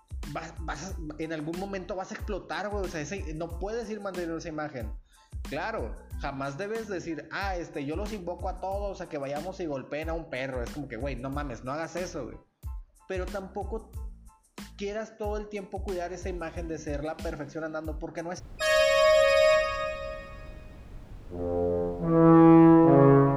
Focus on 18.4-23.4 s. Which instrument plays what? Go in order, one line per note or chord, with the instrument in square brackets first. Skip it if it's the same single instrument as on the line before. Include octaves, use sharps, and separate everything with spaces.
[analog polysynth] C#5 D#5 A#6 D#7
[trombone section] F2
E3
C#3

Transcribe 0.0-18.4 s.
vas, en algún momento vas a explotar, güey. O sea, no puedes ir manteniendo esa imagen. Claro, jamás debes decir, ah, este, yo los invoco a todos a que vayamos y golpeen a un perro. Es como que, güey, no mames, no hagas eso, güey. Pero tampoco quieras todo el tiempo cuidar esa imagen de ser la perfección andando, porque no es